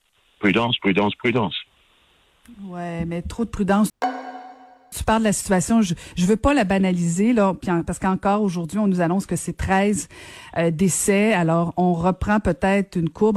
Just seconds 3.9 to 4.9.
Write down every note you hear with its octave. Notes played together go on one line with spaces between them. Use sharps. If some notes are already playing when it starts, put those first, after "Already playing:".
C4 F#5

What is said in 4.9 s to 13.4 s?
Tu parles de la situation. Je je veux pas la banaliser là, parce qu'encore aujourd'hui, on nous annonce que c'est 13 euh, décès. Alors, on reprend peut-être une courbe.